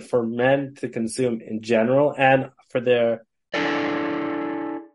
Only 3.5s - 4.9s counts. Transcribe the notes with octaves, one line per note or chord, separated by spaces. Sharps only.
D4 E4 G#4 A4 D5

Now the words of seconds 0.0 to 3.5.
for men to consume in general and for their